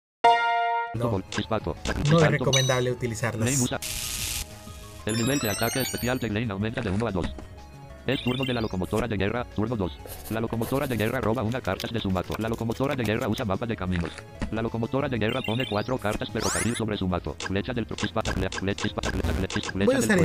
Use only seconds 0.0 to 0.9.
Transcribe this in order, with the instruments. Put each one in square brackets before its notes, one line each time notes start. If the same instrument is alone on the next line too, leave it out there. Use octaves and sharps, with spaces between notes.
[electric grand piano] A#4 F5 A#5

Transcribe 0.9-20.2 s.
no, no es recomendable utilizarlas. El nivel de ataque especial de Lane aumenta de 1 a 2. Es turno de la locomotora de guerra, turno 2. La locomotora de guerra roba una carta de su mazo. La locomotora de guerra usa mapa de caminos. La locomotora de guerra pone 4 cartas ferrocarril sobre su mazo. Flecha del chispa, taclea, flecha, chispa, taclea, taclea, chispa, Voy flecha a del usar trueno.